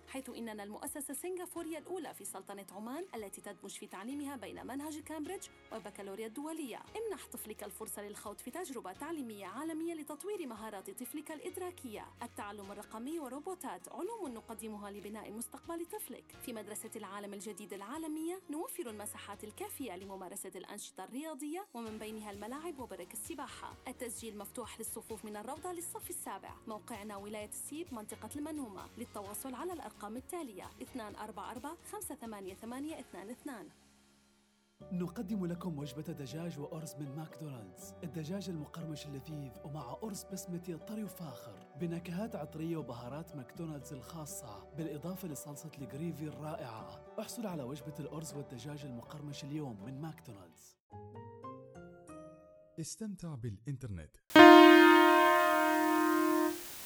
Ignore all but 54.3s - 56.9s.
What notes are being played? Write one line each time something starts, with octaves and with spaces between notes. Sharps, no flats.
D#4 F4